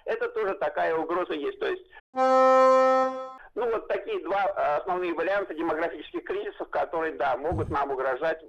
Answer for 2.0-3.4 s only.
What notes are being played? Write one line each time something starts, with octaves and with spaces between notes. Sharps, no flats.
C4